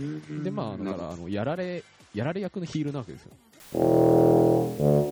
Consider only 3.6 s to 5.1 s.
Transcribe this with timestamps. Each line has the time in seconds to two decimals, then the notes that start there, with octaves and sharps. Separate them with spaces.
3.73 E1
4.79 D2